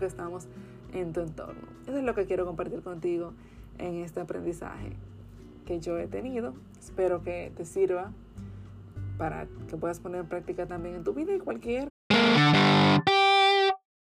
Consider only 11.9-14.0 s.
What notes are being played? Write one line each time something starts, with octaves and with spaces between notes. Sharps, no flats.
G#3 A#3
D3
D3 G3
G4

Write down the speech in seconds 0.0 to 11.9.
que estamos en tu entorno. Eso es lo que quiero compartir contigo en este aprendizaje. que yo he tenido. Espero que te sirva para que puedas poner en práctica también en tu vida y cualquier